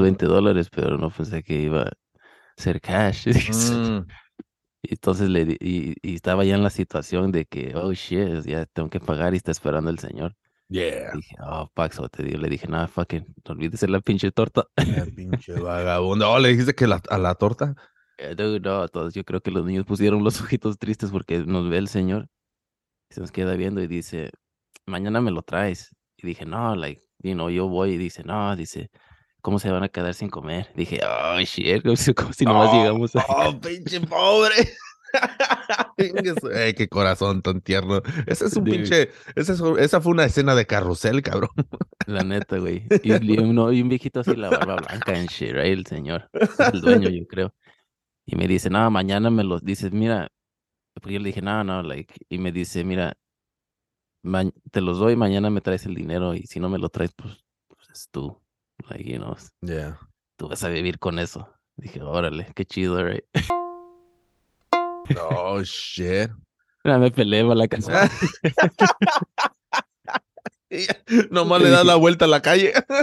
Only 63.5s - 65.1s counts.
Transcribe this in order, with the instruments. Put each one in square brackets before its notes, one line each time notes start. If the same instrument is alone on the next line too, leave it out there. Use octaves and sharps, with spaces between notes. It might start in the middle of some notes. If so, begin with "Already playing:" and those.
Already playing: [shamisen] F4
F4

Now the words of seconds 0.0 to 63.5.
20 dólares, pero no pensé que iba hacer cash. Mm, Y entonces le y, y estaba ya en la situación de que, oh shit, ya tengo que pagar y está esperando el señor. yeah. Dije, oh, Paxo, te digo, le dije, nada, fucking, no olvides la pinche torta. Eh, pinche vagabundo. Oh, le dijiste que la- a la torta. Eh, dude, no, todos, yo creo que los niños pusieron los ojitos tristes porque nos ve el señor y se nos queda viendo y dice, mañana me lo traes. Y dije, no, like, you know, yo voy y dice, no, dice, ¿cómo se van a quedar sin comer? Dije, oh, shit, como si, como si nomás Oh, llegamos a... Oh, pinche pobre. Ey, qué corazón tan tierno. Ese es un Dude. pinche. ese es esa fue una escena de carrusel, cabrón. La neta, güey. Y, y uno- y un viejito así, la barba blanca en shit, right? El señor. El dueño, yo creo. Y me dice, no, mañana me los dices, mira. Porque yo le dije, no, no, like. Y me dice, mira, te los doy, mañana me traes el dinero. Y si no me lo traes, pues, pues es tú. Like, you know, Yeah. tú vas a vivir con eso. Dije, órale, qué chido, right?